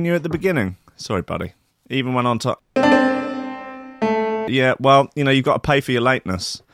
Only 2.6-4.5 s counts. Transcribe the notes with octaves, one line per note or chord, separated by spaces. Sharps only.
C4
D4
C4
A3